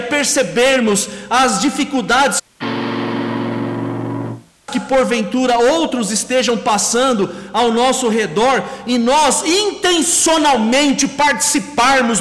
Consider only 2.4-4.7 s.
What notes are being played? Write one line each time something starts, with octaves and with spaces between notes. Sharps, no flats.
A#2 E3 A#3 C#4 F4 A4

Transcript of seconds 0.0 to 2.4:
percebermos as dificuldades